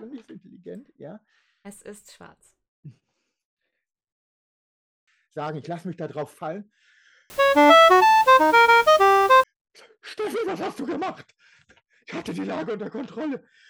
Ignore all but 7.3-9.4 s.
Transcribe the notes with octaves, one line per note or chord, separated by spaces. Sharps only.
C#5
D4
E5
F#4
A5
C5
D#4
A#4
A#4
D#5
G4
C5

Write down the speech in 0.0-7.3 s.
Also, intelligent, ja. Es ist schwarz. Sagen, ich lasse mich da drauf fallen.